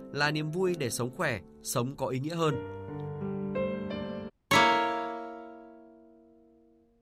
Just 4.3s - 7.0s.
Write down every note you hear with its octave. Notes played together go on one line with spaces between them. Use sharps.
A#3 E4 C#5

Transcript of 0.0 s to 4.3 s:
là niềm vui để sống khỏe, sống có ý nghĩa hơn.